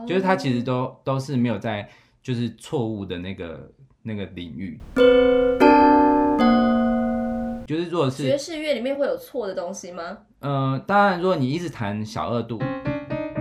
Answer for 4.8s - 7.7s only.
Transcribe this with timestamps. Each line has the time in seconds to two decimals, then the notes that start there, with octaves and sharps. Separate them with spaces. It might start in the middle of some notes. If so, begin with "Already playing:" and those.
4.97 C4 B4 C5
5.60 C4 D4 F#4 A#4 D5 A5
6.39 A#3 C5 F#5